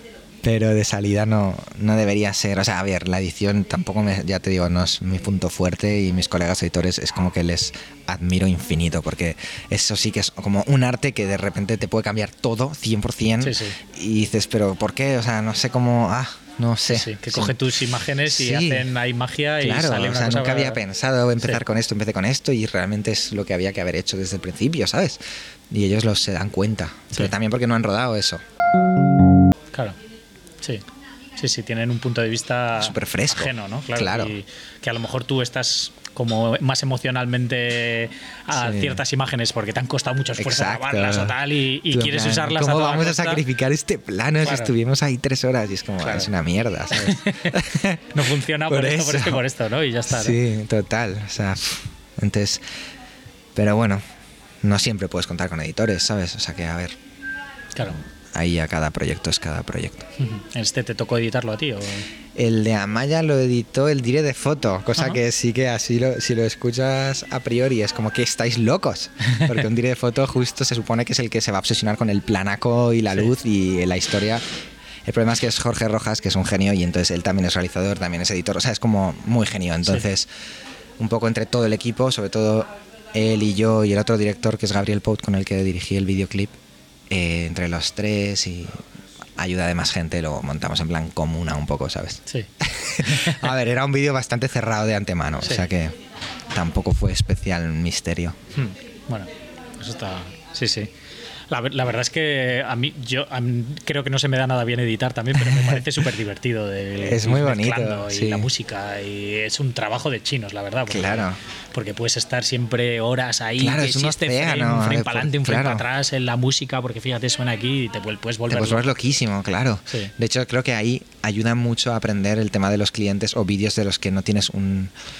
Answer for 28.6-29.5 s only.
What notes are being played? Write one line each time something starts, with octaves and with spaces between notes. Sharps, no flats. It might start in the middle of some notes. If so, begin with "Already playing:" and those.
Already playing: F5
F#3
C#3
F#2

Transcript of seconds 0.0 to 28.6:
pero de salida no, no debería ser. O sea, a ver, la edición tampoco, me, ya te digo, no es mi punto fuerte y mis colegas editores es como que les admiro infinito, porque eso sí que es como un arte que de repente te puede cambiar todo 100% Sí, sí. y dices, pero ¿por qué? O sea, no sé cómo, ah, no sé. Sí, que coge tus imágenes y Sí. hacen ahí magia y Claro, sale o una sea, cosa nunca había pensado empezar con esto, empecé con esto y realmente es lo que había que haber hecho desde el principio, ¿sabes? Y ellos lo se dan cuenta, pero también porque no han rodado eso.